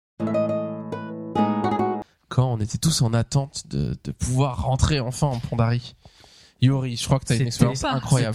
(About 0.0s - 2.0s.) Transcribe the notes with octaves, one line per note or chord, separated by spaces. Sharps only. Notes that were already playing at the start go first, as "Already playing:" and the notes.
A2 E3 G#3 D#5
E5
D#5
D#5
B4
A2 G#3 B3 D#4 G#4
F#4
G#4
F#4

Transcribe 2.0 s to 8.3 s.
quand on était tous en attente de, de pouvoir rentrer enfin en Pandarie Yori, je crois que tu as une expérience incroyable.